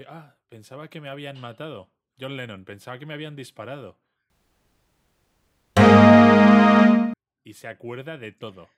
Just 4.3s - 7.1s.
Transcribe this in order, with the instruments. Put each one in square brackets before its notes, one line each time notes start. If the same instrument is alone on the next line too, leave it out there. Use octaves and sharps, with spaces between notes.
[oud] G#2 [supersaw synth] G#3 A#3 D#5